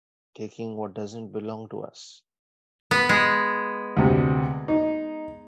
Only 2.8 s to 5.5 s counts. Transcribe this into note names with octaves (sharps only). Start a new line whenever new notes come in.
B3
G#3
D2 C3
D#4